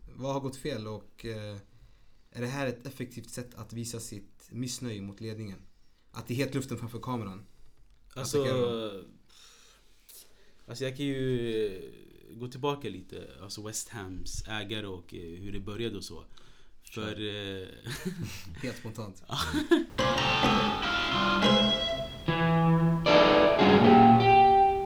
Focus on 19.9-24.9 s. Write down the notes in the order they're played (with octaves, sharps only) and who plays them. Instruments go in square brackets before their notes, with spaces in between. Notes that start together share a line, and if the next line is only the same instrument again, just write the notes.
[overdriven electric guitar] A#2 [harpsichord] C5 B5
[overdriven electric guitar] G4 A4 [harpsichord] A#5
[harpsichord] C#2 B3 D#6
[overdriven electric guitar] E4 F5
G3 F4
[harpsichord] G#3 B4 C5 [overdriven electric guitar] E5
[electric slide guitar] E3
D#4 E4 A4 B4 D5
G2 A#2 G#3 C#4 F#4 G#4
A#2 G4
G4